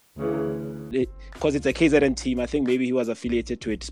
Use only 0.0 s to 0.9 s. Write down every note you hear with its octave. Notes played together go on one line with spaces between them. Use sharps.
D2 C#3 E3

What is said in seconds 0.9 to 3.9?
because it's a KZN team. I think maybe he was affiliated to it.